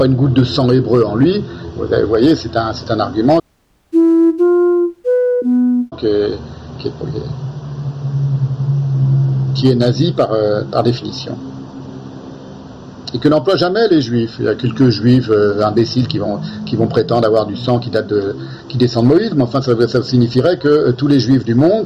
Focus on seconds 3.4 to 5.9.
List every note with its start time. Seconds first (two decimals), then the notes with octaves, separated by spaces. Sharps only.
3.93 E4
4.38 F4
5.05 B4
5.43 B3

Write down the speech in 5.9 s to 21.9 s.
qui est, qui est nazi par, euh, par définition. Et que n'emploient jamais les juifs. Il y a quelques juifs euh, imbéciles qui vont, qui vont prétendre avoir du sang qui date de, qui descend de Moïse, mais enfin ça, ça signifierait que euh, tous les juifs du monde,